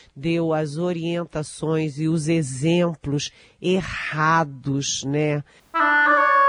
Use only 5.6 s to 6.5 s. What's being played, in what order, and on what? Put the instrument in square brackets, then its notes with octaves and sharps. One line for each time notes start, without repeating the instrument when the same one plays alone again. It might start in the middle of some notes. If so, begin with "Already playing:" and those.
[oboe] E4
D4
D5
C#5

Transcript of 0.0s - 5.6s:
deu as orientações e os exemplos errados, né?